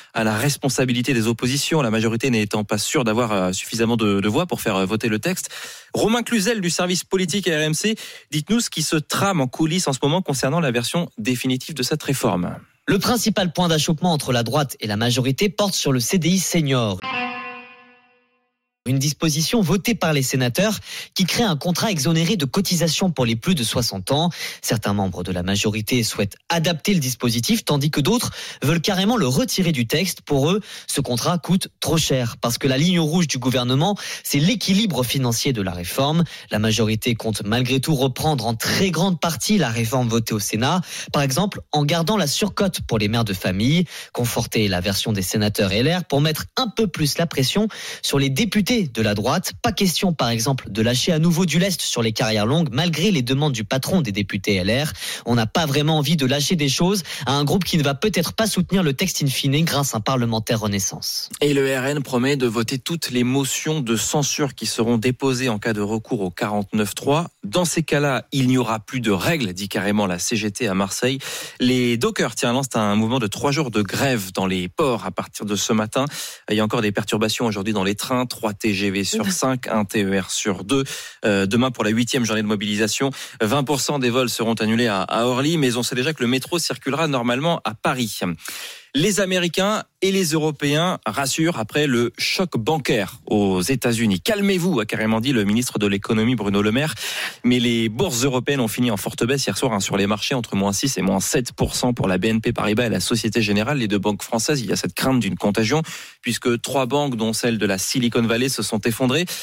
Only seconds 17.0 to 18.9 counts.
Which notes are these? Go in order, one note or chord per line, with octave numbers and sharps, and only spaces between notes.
C4
B3